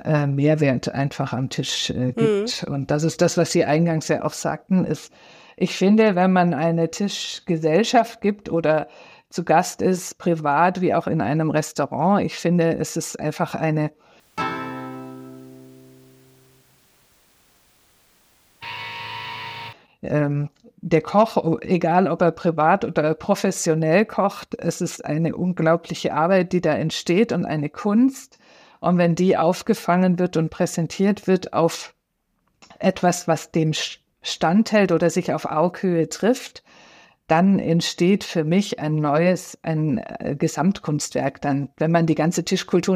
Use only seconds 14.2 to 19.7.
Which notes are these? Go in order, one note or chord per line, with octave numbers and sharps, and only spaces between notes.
C3 C4 E4 A4
A2 B3 A#5 B5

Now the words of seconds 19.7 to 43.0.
ähm, der Koch, egal ob er privat oder professionell kocht, es ist eine unglaubliche Arbeit, die da entsteht und eine Kunst. Und wenn die aufgefangen wird und präsentiert wird auf etwas, was dem standhält oder sich auf Aughöhe trifft, dann entsteht für mich ein neues, ein äh, Gesamtkunstwerk dann, wenn man die ganze Tischkultur